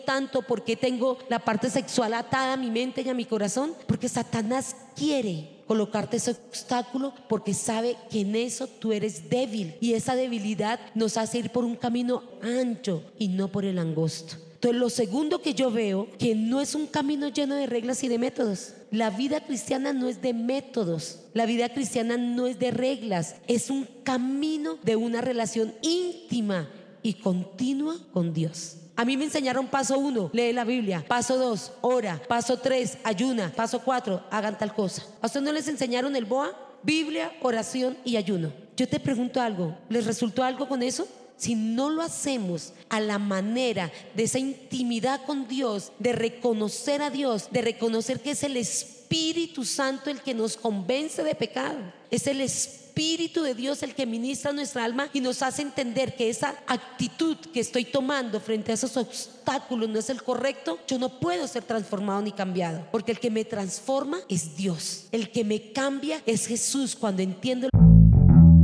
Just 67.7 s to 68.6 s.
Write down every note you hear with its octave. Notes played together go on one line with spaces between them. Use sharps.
A1
F1
E2